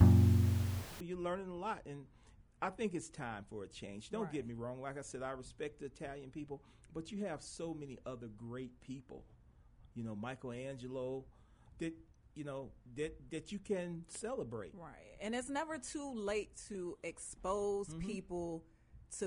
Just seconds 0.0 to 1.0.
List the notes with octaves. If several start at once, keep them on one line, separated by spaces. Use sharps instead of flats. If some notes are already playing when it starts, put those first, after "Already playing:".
F#2 A#2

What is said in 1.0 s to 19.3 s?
you're learning a lot, and I think it's time for a change. Don't get me wrong. Like I said, I respect the Italian people, but you have so many other great people you know, Michelangelo, that you know that that you can celebrate. Right. And it's never too late to expose Mm-hmm. people to